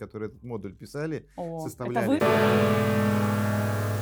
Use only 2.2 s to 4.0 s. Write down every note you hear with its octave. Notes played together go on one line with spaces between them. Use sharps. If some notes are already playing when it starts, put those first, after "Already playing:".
G#2 B2 G#3 A3 B3 D5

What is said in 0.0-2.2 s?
которые этот модуль писали, составляли.